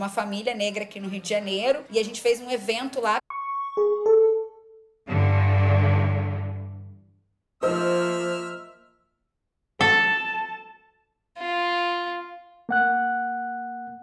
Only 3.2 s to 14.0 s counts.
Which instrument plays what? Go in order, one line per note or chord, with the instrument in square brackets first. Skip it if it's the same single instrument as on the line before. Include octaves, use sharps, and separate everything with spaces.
[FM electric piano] C#6
G#4
A4
[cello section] G2 D3 E3
[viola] F3 A#3 [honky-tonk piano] C5 D#5 [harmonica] E5 E6 F6
[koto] A4 [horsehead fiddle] A5
[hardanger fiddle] F4
[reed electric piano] A#3 F#5 F#6